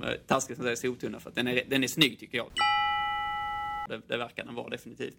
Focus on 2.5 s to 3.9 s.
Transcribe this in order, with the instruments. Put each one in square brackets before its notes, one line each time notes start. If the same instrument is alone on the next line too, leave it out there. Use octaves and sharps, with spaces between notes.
[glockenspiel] G#5 E6 B6 F#7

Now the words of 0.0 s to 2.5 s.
Eh, Taskigt att säga soptunna för att den är, den är snygg tycker jag.